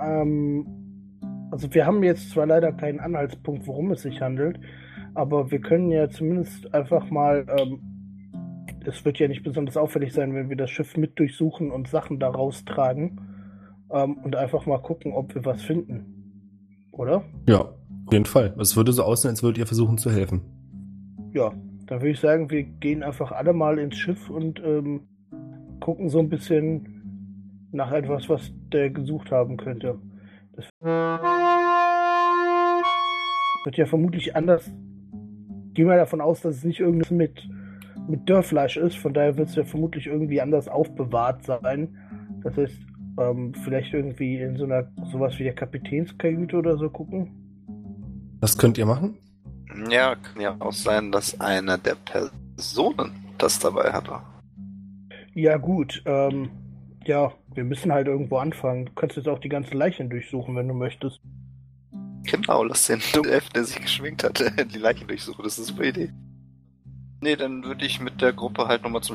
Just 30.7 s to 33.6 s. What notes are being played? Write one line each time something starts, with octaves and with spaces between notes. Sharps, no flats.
E3
F4
C#6